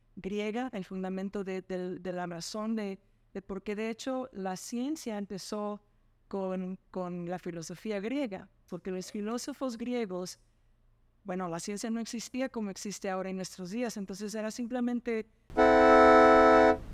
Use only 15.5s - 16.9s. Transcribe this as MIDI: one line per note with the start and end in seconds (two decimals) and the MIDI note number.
15.58 16.70 60
15.58 16.70 64
15.58 16.70 69
15.58 16.70 78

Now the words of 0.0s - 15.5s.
griega, el fundamento de, la razón de, porque de hecho la ciencia empezó con, con la filosofía griega, porque los filósofos griegos, bueno, la ciencia no existía como existe ahora en nuestros días, entonces era simplemente